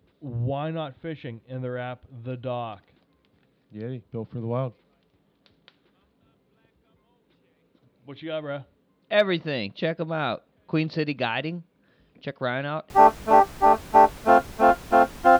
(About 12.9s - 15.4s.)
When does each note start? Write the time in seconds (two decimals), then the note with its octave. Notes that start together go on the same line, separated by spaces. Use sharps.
12.95 A3 D4 G4
13.27 A3 D4 G4
13.61 A3 D4 G4
13.93 A3 D4 G4
14.26 A3 C4 F4
14.59 A3 C4 F4
14.92 A3 C4 F4
15.24 C4 F4